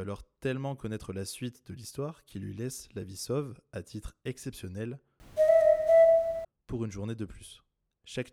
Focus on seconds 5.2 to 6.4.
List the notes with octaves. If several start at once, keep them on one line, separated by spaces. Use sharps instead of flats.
D#5
E5
D#5
E5